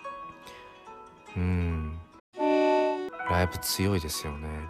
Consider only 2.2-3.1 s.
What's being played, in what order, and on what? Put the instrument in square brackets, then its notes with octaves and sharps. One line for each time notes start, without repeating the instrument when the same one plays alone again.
[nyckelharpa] D4 [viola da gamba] F#4 [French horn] D#5 [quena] A5